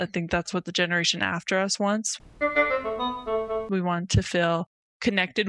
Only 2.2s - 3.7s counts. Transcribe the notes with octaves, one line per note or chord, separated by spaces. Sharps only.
D4
D4
C4
A3
B3
A3
A3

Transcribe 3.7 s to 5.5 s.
We want to feel connected.